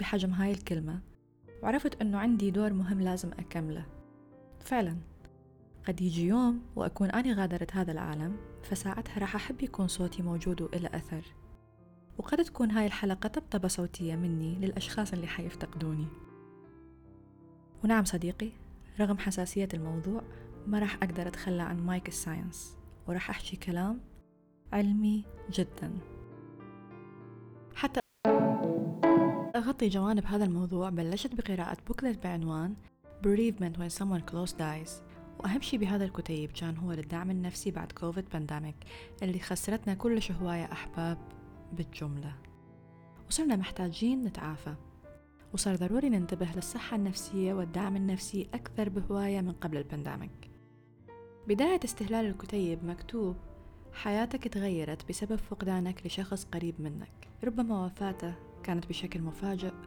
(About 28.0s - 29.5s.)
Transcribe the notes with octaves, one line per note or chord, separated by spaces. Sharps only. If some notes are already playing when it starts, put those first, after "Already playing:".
A3 C#4 A4
E3
C#4 E4 A4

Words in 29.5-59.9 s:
أغطي جوانب هذا الموضوع بلشت بقراءة booklet بعنوان Bereavement when someone close dies وأهم شي بهذا الكتيب كان هو للدعم النفسي بعد كوفيد pandemic اللي خسرتنا كلش هواية أحباب بالجملة. وصرنا محتاجين نتعافى. وصار ضروري ننتبه للصحة النفسية والدعم النفسي أكثر بهواية من قبل البانديميك بداية استهلال الكتيب مكتوب حياتك تغيرت بسبب فقدانك لشخص قريب منك. ربما وفاته كانت بشكل مفاجئ